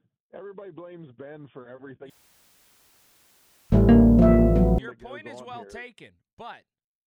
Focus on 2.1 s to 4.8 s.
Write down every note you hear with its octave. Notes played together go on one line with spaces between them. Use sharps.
A1 E3 G3 A3
D3 A#3
F3 E5
F#3 B3